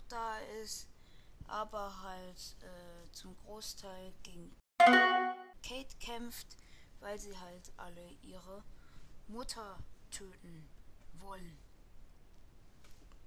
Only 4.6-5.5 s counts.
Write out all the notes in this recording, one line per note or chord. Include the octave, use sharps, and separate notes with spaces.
F4
B3
F#4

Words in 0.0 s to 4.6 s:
da ist, aber halt äh, zum Großteil gegen